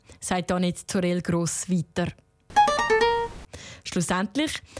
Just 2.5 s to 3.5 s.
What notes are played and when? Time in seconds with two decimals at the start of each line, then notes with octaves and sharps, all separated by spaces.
2.56 G#5
2.67 D5
2.79 A#5
2.90 A4
3.01 A#4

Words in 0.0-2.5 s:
sagt Annette Zorel Gross weiter.